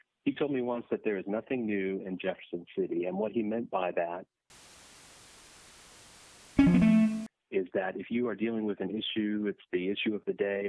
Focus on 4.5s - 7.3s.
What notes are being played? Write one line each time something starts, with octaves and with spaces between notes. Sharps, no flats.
C#4
F3
B3
A3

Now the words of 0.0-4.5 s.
He told me once that there is nothing new in Jefferson City. And what he meant by that